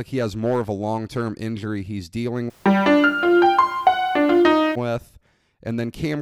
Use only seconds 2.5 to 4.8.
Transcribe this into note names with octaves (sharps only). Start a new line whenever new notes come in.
G3
D4
F6
F4
G5
C6
F#5
D4
F4
D#4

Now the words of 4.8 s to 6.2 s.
with. And then Cam